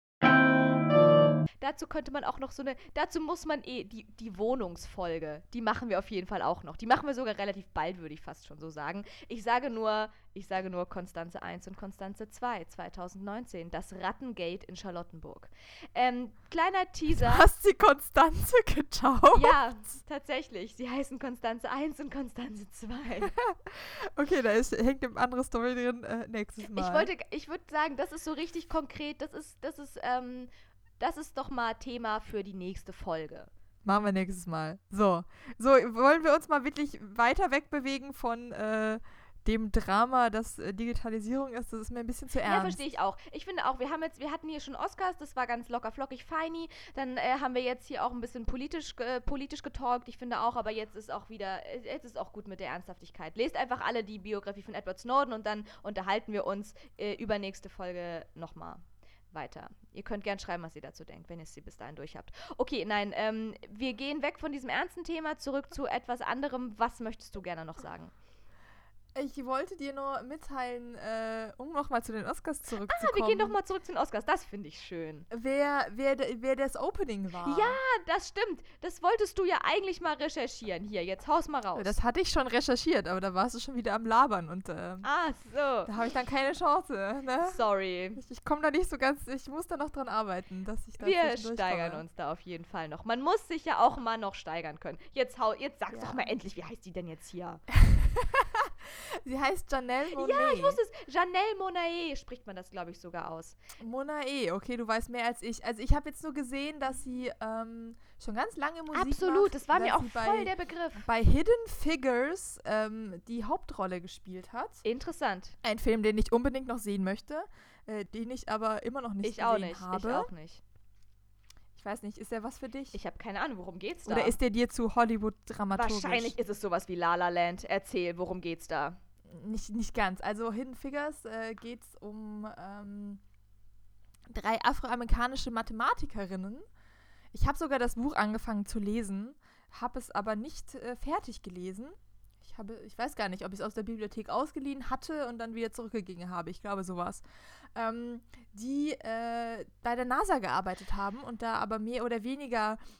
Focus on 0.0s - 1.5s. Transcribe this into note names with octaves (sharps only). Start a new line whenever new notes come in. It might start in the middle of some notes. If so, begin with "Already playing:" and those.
D#2 C4 E4 G5
A#2 F3 D5